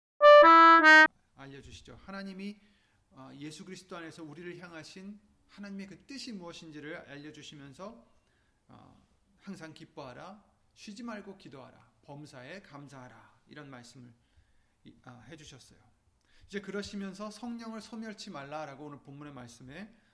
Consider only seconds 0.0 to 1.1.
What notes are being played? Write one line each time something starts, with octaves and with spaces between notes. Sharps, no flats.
D5
E4
D#4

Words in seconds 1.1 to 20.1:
알려주시죠. 하나님이 어, 예수 그리스도 안에서 우리를 향하신 하나님의 그 뜻이 무엇인지를 알려주시면서 어, 항상 기뻐하라, 쉬지 말고 기도하라, 범사에 감사하라 이런 말씀을 해주셨어요. 이제 그러시면서 성령을 소멸치 말라라고 오늘 본문의 말씀에